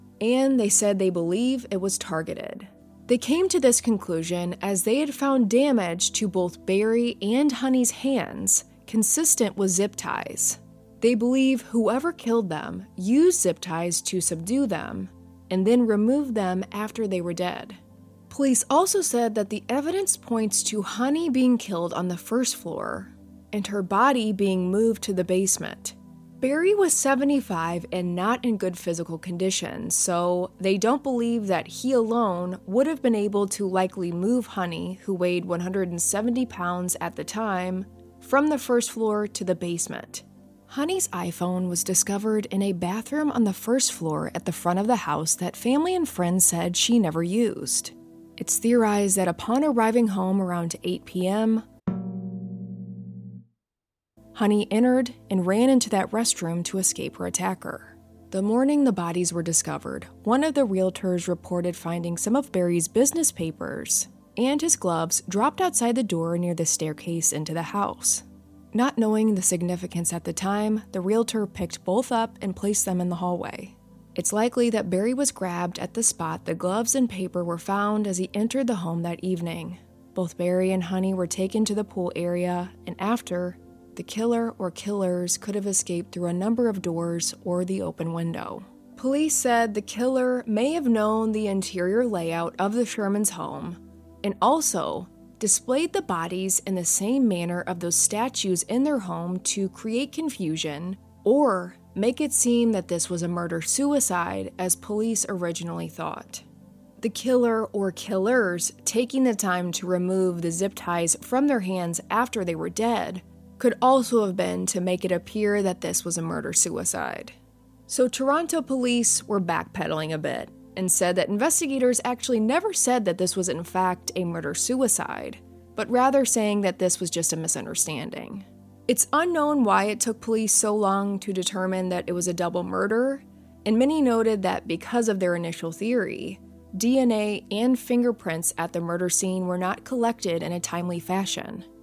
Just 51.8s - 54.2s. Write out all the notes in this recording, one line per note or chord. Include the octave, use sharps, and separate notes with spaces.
A#2 F#3 G3 A#3